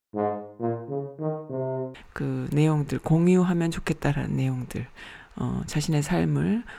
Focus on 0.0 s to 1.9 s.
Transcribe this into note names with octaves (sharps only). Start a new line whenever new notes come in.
G#2
A#2
C#3
D#3
C3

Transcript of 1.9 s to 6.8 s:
그 내용들 공유하면 좋겠다라는 내용들 어, 자신의 삶을